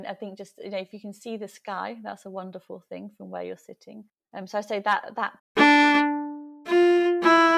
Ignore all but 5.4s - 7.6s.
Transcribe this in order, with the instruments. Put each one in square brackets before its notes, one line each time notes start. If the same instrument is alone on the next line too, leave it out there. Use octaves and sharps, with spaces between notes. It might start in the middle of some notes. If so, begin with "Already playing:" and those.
[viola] D4
F4
E4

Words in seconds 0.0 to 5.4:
I think just you know if you can see the sky, that's a wonderful thing from where you're sitting. Um, so I say that that